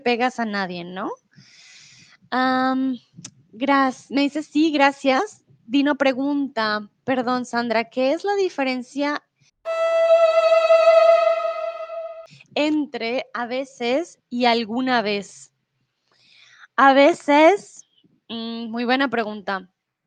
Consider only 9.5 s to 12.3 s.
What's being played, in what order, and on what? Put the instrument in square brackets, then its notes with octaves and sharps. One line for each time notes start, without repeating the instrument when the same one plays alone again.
[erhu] E5